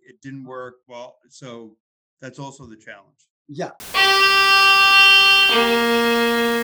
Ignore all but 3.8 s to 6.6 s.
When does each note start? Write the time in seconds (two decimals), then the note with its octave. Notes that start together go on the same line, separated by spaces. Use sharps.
3.95 G4
5.51 A#3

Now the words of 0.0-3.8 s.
It didn't work well, so that's also the challenge Yeah.